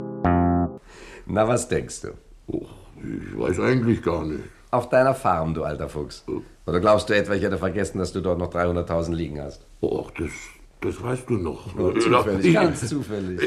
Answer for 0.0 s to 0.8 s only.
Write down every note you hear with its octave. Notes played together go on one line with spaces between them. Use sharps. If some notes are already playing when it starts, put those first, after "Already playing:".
Already playing: C3 E3 G#3
F2